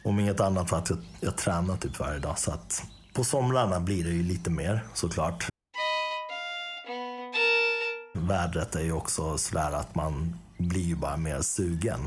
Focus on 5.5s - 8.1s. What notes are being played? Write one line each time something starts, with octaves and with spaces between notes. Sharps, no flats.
D#5 B5
F5
B3
A#4 A5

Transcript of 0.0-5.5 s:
Om inget annat för att jag, jag tränar typ varje dag. Så att på somrarna blir det ju lite mer såklart.